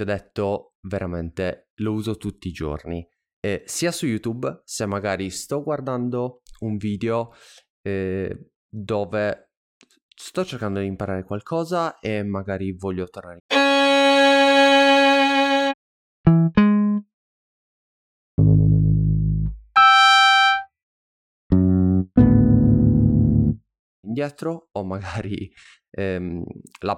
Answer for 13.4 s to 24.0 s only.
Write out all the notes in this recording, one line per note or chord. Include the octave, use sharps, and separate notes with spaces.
C#4 C#5
E3
G#3
G#1
G5 E6
F#2
G#1 D2 A2 B3